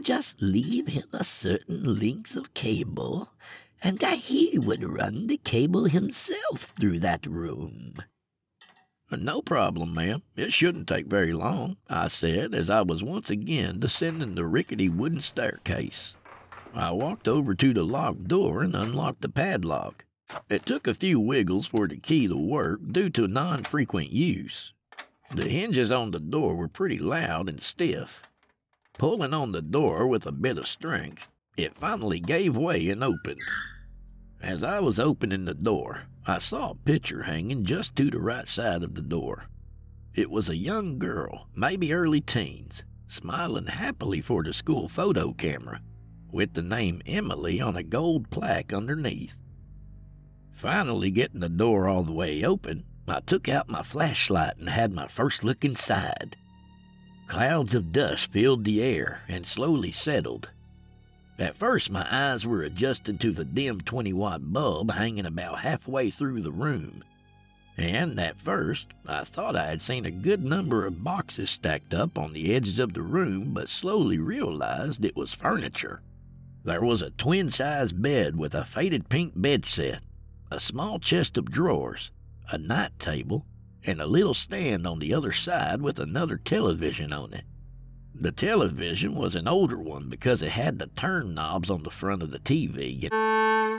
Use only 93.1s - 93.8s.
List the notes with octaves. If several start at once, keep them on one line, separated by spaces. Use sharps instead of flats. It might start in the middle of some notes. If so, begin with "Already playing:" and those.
Already playing: A3